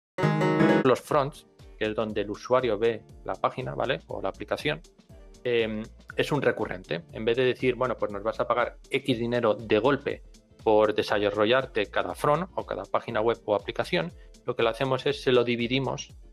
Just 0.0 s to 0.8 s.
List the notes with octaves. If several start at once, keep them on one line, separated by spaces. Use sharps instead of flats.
F#3
D#3 G#3
F#3
E3 G#3 C#4 E4 B4
F#3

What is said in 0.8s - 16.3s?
los fronts, que es donde el usuario ve la página, ¿vale? O la aplicación, em, es un recurrente. En vez de decir, bueno, pues nos vas a pagar X dinero de golpe por desarrollarte cada front o cada página web o aplicación, lo que lo hacemos es se lo dividimos